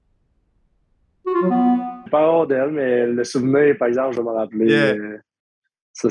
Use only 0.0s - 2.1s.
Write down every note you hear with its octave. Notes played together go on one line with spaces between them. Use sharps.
F#4
F4
F#3
B3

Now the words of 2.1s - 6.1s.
pas la rondelle, mais le souvenir, par exemple, je vais m'en rappeler. Ça,